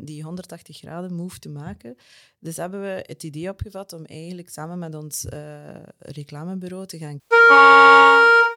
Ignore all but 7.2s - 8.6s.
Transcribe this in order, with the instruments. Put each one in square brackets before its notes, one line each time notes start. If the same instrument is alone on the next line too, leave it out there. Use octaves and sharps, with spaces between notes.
[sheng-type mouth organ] A#4
[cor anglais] C#4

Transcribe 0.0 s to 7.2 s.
die 180 graden move te maken. Dus hebben we het idee opgevat om eigenlijk samen met ons uh, reclamebureau te gaan